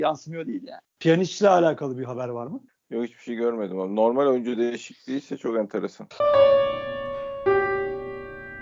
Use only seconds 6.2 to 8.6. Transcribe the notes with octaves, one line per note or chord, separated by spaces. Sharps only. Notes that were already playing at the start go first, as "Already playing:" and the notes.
Already playing: D5
C#5
G4